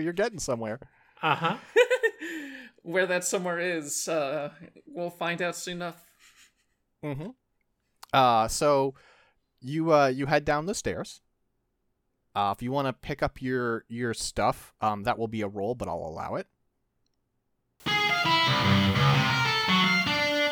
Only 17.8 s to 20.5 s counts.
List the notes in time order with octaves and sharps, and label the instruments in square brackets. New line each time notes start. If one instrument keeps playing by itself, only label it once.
[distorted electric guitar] G#4
F5
E4
C2
G2
C#2
C3
A#4
A4
F#3
F5
D4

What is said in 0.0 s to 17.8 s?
You're getting somewhere. Uh huh. Where that somewhere is, uh, we'll find out soon enough. Mm-hmm. Uh, so you uh you head down the stairs. Uh, if you want to pick up your your stuff, um, that will be a roll, but I'll allow it.